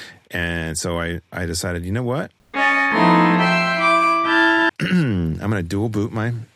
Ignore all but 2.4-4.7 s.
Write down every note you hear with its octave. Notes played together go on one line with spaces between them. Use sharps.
C#4 D#5 A6
F3 A3 B3 D#4 E4 C6
E5 G5 C6 E6
E4 D6
E4 A5 F6 G6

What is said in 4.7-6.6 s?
I'm going to dual boot my